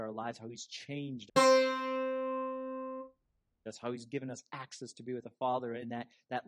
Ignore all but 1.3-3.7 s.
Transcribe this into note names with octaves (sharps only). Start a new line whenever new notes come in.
C4 C5